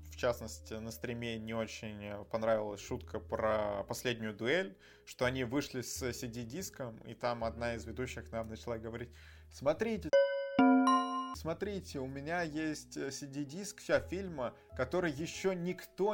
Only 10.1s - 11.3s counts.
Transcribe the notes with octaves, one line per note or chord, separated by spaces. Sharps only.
C#5
C4
C6